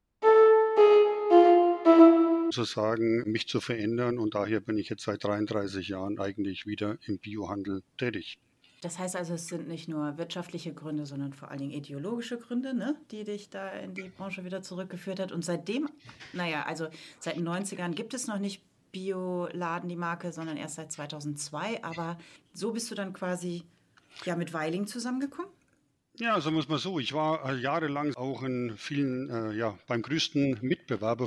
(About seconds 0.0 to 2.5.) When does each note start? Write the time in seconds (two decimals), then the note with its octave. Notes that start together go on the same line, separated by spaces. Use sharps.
0.24 A4
0.77 G#4
1.31 F4
1.86 E4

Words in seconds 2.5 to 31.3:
zu sagen, mich zu verändern. Und daher bin ich jetzt seit 33 Jahren eigentlich wieder im Biohandel tätig. Das heißt also, es sind nicht nur wirtschaftliche Gründe, sondern vor allen Dingen ideologische Gründe, ne, die dich da in die Branche wieder zurückgeführt hat. Und seitdem, naja, also seit den 90ern gibt es noch nicht Bioladen, die Marke, sondern erst seit 2002. Aber so bist du dann quasi ja mit Weiling zusammengekommen? Ja, sagen wir es mal so. Ich war äh, jahrelang auch in vielen, äh, ja, beim größten Mitbewerber